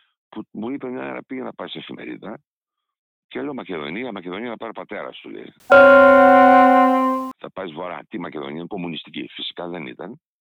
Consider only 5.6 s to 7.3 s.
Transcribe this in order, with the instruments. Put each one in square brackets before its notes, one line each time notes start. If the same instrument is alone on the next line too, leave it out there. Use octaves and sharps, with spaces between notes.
[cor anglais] C4 [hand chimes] C#5 F6 [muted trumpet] F#5